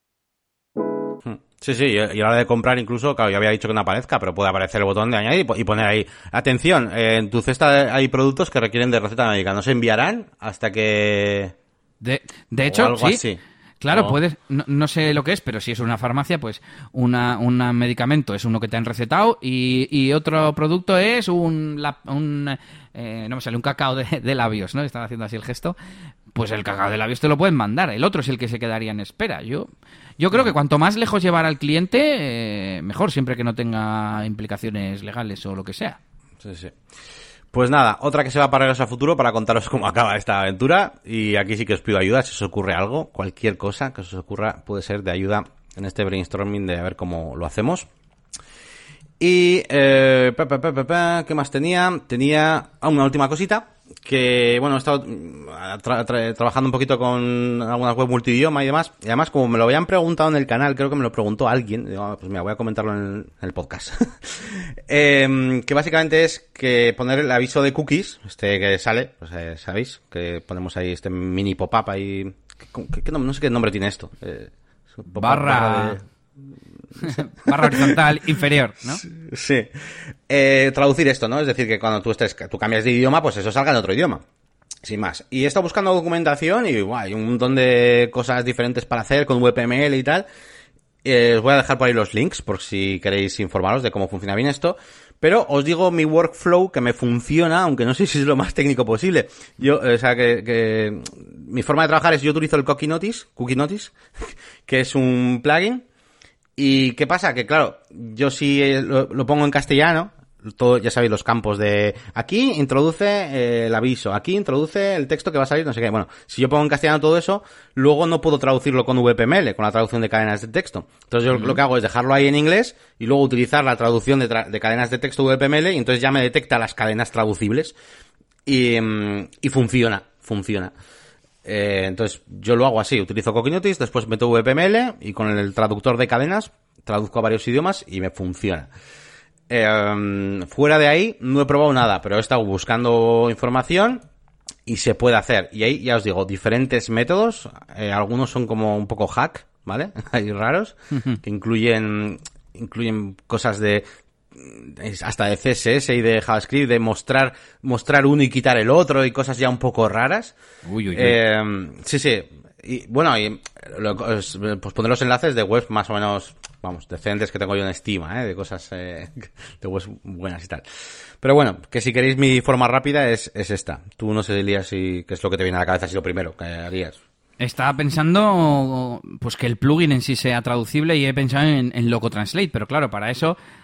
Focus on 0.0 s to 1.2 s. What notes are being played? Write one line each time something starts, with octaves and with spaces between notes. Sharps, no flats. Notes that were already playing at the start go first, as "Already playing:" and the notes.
D3 G#3 B3 E4 B4